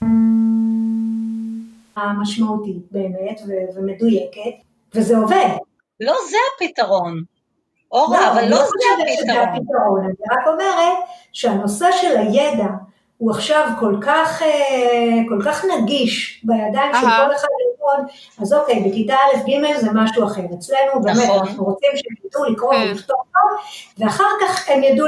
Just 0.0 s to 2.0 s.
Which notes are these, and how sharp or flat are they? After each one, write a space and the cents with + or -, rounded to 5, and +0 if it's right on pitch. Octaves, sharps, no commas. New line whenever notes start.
A3 +30